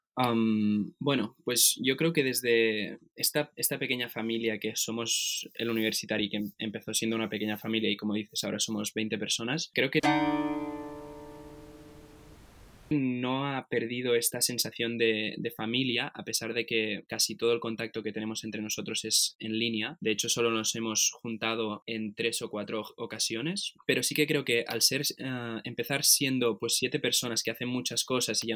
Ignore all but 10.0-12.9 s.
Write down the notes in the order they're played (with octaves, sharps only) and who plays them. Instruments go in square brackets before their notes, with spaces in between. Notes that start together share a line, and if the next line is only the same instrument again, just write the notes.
[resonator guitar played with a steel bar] D3 D4 D#4 F#5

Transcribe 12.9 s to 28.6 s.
no ha perdido esta sensación de, de, familia a pesar de que casi todo el contacto que tenemos entre nosotros es en línea. De hecho, solo nos hemos juntado en tres o cuatro ocasiones, pero sí que creo que al ser uh, empezar siendo pues siete personas que hacen muchas cosas y ya